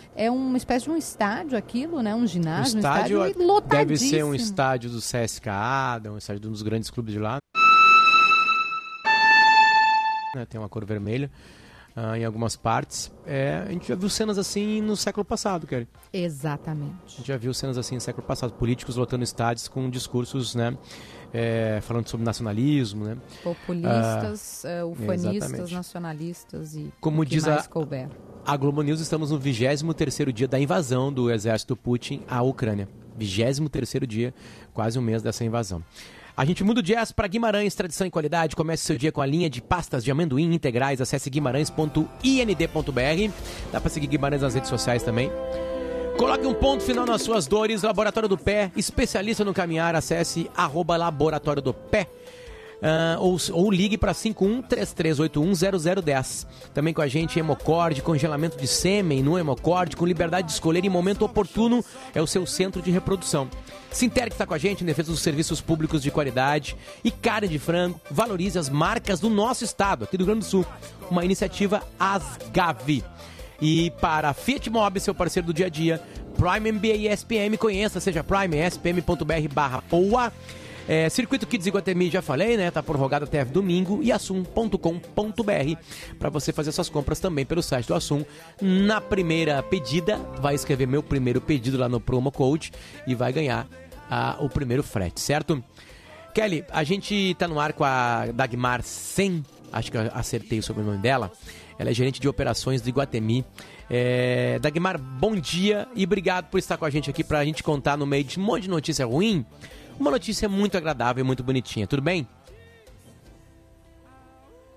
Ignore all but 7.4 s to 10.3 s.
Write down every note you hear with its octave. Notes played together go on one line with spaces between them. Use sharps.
E6
A5